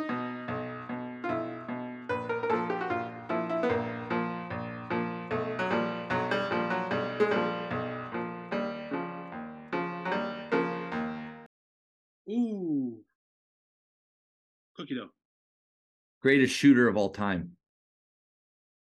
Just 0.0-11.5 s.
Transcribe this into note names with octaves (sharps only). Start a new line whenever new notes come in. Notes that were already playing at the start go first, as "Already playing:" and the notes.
Already playing: D#4
B2
B1
B2
F4
B1 E4
B2
A#1 B4
A#4
A#4
A#2 F3 A4
G4
F#4
A#1 F4
A#2 F3 E4
E4
B3
A#1 A#3
A#2 F3
A#1
A#2 F3
B1 A3
F#3
A#2 F3 G3
B1 F#3
G3
A#2 F3 G3
F#3
B1 G3
G#3
A#2 F3 G3
B1
A#2 F3
D#2 G3
C#3 F3
D#2
C#3 F3
F#3
D#2 G3
C#3 F3 A#3
D#2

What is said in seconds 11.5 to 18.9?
Ooh, cookie dough. Greatest shooter of all time